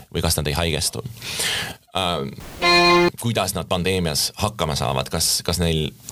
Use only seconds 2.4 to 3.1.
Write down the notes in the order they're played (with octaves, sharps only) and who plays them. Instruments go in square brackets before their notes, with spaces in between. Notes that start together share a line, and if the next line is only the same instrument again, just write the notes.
[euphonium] F3 [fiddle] F4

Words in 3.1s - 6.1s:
kuidas nad pandeemias hakkama saavad, kas, kas neil